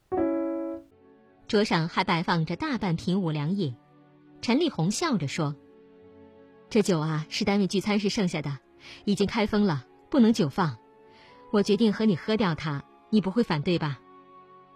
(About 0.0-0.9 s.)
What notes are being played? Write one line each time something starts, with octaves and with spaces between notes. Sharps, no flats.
F#4
C#4 E4